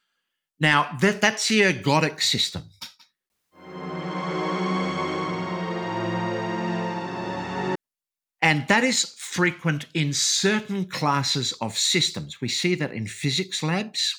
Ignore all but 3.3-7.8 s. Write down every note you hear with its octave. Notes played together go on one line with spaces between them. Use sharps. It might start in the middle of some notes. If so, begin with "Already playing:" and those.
F2 D#3 F#3 C6
C#6
A2 F3 A#5
A5
D#2 C#3 F#3 A5
A#5